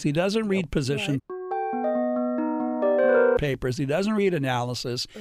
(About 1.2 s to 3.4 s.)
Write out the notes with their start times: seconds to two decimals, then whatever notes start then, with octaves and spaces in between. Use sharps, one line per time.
1.30 F#4
1.51 A4 G5
1.73 B3
1.84 D#5
1.95 B3
2.16 B3
2.38 D#4
2.60 B3
2.82 G4 D5
2.99 C5
3.04 B3
3.09 B4
3.14 A#4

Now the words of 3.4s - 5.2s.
papers. He doesn't read analysis.